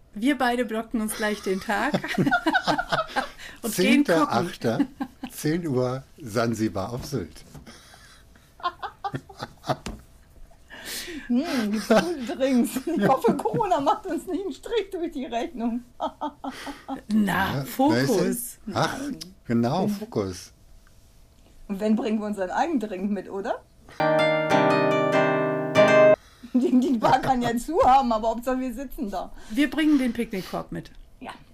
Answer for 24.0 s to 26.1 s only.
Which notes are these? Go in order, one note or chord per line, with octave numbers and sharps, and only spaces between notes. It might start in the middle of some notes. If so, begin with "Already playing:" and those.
Already playing: D#3 A#3 D4 G5
F5
C3 D#3 G3 D4
D#5
D5
C3 D#3 G3 D4 C5
C3 D#3 G#3 D5
C5